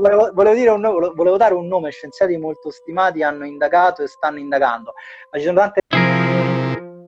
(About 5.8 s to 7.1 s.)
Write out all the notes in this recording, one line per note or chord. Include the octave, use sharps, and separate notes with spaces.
C3 F3 E4 G#4 A#4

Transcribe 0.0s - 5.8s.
volevo, volevo, dire un, volevo dare un nome scienziati molto stimati hanno indagato e stanno indagando. Ma ci sono tante